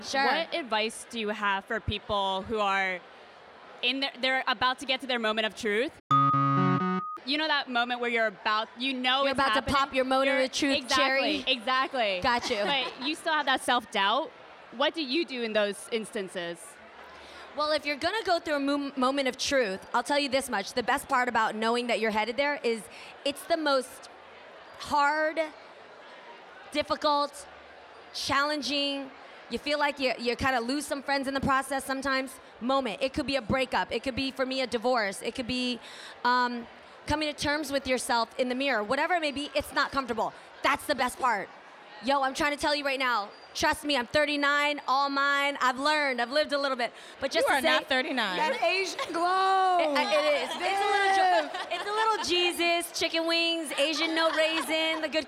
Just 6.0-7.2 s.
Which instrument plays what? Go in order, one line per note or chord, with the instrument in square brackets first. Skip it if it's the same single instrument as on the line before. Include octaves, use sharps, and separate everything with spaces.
[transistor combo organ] C#3 [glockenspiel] D#6
[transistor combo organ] C#3
F#3
F#3